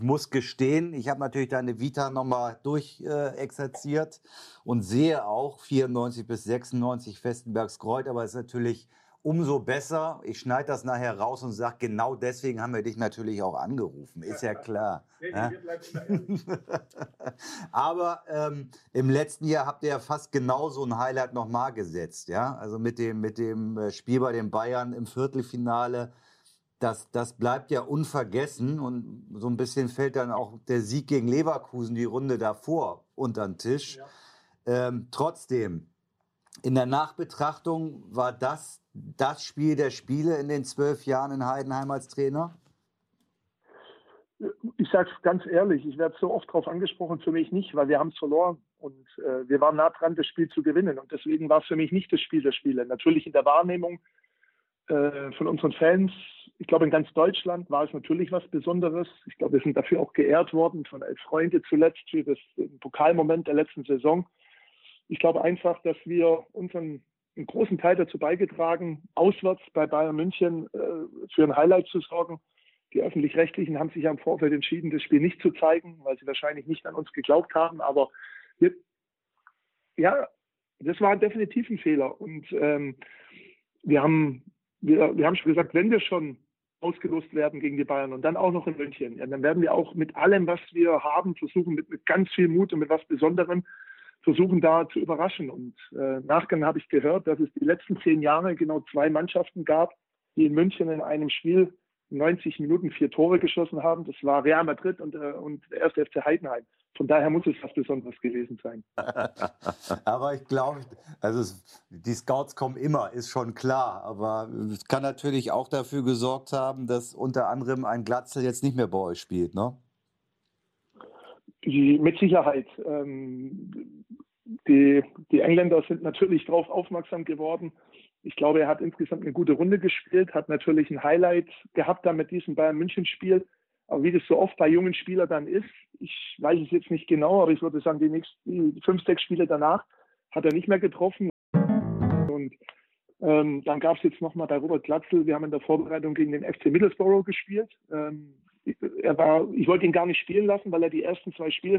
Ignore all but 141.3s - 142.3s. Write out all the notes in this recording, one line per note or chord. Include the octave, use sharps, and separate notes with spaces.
D#3 F3 G3 C#4
G#3 A3 C4
A1
G#1 F2 G#2 B3
G#2 D#3 E3 G#3